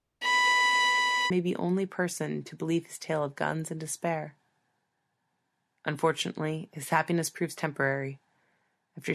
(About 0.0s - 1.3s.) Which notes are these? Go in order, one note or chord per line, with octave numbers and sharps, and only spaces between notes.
B5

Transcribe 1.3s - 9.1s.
maybe only person to believe his tale of guns and despair. Unfortunately, his happiness proves temporary. After